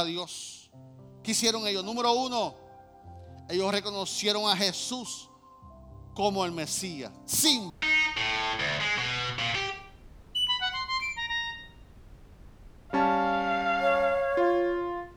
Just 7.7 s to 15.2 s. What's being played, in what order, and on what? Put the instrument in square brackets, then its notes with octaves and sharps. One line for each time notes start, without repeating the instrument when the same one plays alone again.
[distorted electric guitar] D#4
A2
D2
G#3
B2
A#2
G4
[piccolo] F#7
B5
F#5
C6
C6
D7
A#5
A#5
[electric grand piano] G3 C#4 A5 [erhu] F5
[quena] C#5
[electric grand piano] F4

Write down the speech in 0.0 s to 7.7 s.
Dios. ¿Qué hicieron ellos? Número uno, ellos reconocieron a Jesús como el Mesías, sin